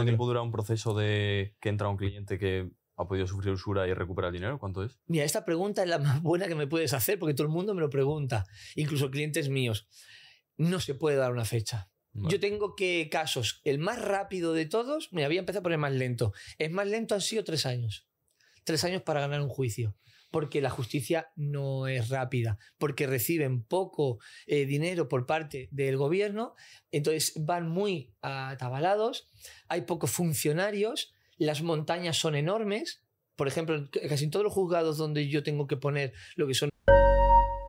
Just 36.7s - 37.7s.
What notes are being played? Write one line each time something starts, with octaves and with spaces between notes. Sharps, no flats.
F#1 C#5 A#5